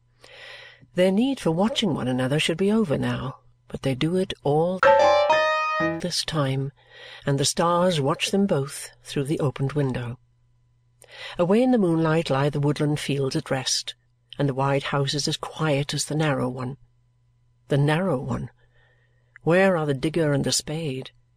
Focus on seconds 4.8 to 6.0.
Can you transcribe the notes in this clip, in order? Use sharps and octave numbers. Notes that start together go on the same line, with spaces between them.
C5 C#5 A5 E6 G6 A#6
D5 G5 G#5 C6
D#5 A#5 A6
E3